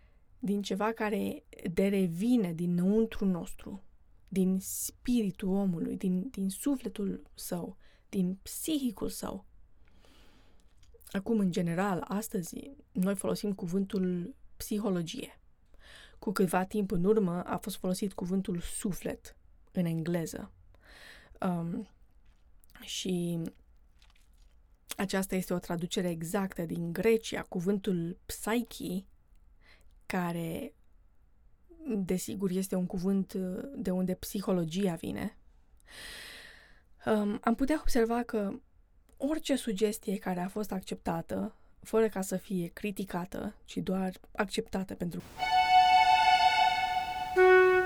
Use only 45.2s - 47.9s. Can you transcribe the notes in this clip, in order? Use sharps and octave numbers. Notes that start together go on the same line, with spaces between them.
F#5 A5
F#4